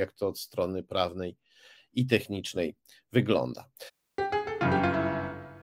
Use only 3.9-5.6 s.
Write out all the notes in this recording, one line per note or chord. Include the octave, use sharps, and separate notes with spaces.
G4
G#4
A4
G1 F#2 C#3 F4
G4
F4
E4